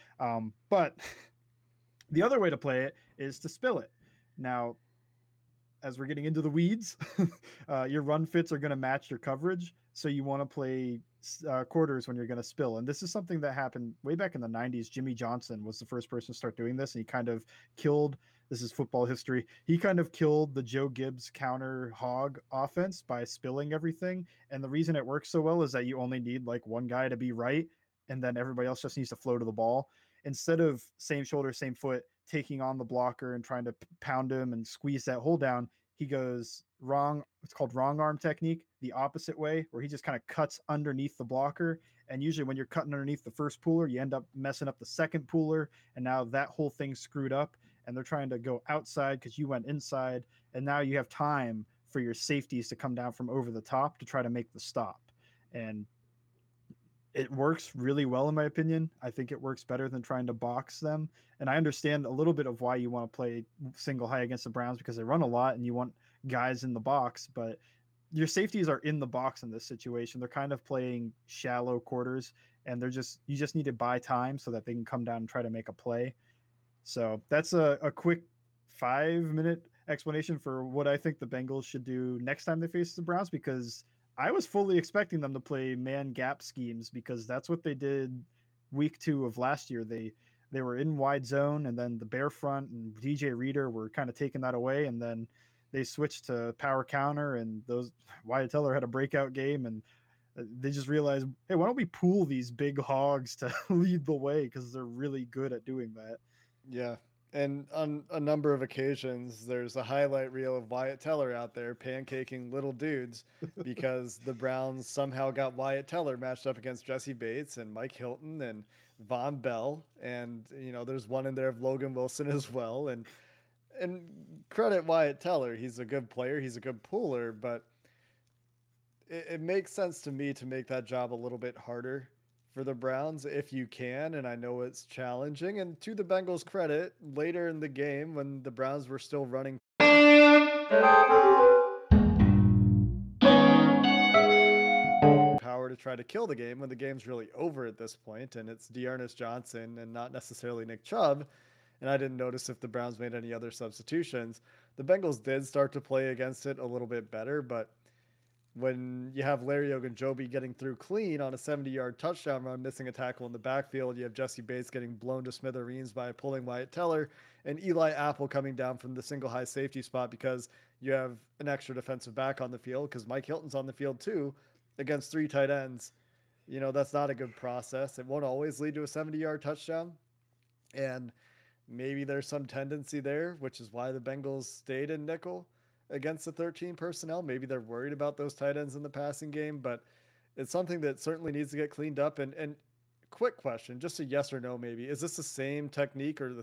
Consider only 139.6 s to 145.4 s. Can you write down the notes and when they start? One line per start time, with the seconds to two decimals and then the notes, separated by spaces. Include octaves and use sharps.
139.81 D4
140.70 G#3 A3 C#5
140.82 G#4 A4 C5 G5
141.09 C4 C#4 A4
141.22 G4
141.37 B4
141.91 E2 G#3 A#3
142.19 A#1 G2 A#2
143.22 G#2 D#3 B3 C#4 C#5 G#5
143.85 F#5
144.14 G#4 E5
144.65 F5
145.02 D3 G#3 C#5 F#5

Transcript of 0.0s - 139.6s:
Um, but the other way to play it is to spill it. Now, as we're getting into the weeds, uh, your run fits are going to match your coverage. So you want to play uh, quarters when you're going to spill. And this is something that happened way back in the 90s. Jimmy Johnson was the first person to start doing this, and he kind of killed. This is football history. He kind of killed the Joe Gibbs counter hog offense by spilling everything. And the reason it works so well is that you only need like one guy to be right, and then everybody else just needs to flow to the ball. Instead of same shoulder, same foot, taking on the blocker and trying to pound him and squeeze that hole down, he goes wrong. It's called wrong arm technique, the opposite way, where he just kind of cuts underneath the blocker. And usually, when you're cutting underneath the first puller, you end up messing up the second puller. And now that whole thing's screwed up. And they're trying to go outside because you went inside. And now you have time for your safeties to come down from over the top to try to make the stop. And it works really well in my opinion. I think it works better than trying to box them. And I understand a little bit of why you want to play single high against the Browns because they run a lot and you want guys in the box, but your safeties are in the box in this situation. They're kind of playing shallow quarters and they're just you just need to buy time so that they can come down and try to make a play. So that's a, a quick five minute explanation for what I think the Bengals should do next time they face the Browns because I was fully expecting them to play man gap schemes because that's what they did week two of last year. They they were in wide zone and then the bear front and DJ Reader were kind of taking that away and then they switched to power counter and those Wyatt Teller had a breakout game and uh, they just realized, hey, why don't we pull these big hogs to lead the way because they're really good at doing that. Yeah, and on a number of occasions, there's a highlight reel of Wyatt Teller out there pancaking little dudes because the Browns somehow got Wyatt Teller matched up against Jessie Bates and Mike Hilton and Vonn Bell. And, you know, there's one in there of Logan Wilson as well. And, and credit Wyatt Teller. He's a good player, he's a good puller, but it, it makes sense to me to make that job a little bit harder for the Browns if you can. And I know it's challenging. And to the Bengals' credit, later in the game, when the Browns were still running